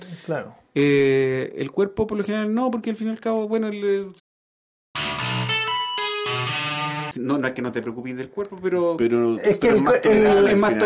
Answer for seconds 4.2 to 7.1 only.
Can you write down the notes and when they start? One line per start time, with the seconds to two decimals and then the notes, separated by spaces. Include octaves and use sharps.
4.95 D2
5.18 B1
5.49 A4
5.68 B5
5.98 G#4
6.26 B2
6.47 D3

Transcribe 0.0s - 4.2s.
Claro. Eh, el cuerpo por lo general no, porque al fin y al cabo, bueno, el-